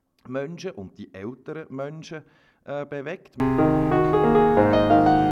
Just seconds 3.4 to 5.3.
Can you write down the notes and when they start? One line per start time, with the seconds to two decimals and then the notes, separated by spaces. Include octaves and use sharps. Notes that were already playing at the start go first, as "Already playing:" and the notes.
Already playing: C3 G#4
3.58 D#3
3.91 D#3 F#4
4.13 G#4
4.24 A#3
4.35 G#4
4.57 G#2 C5
4.73 D#5
4.90 D#3 F5
5.06 F#5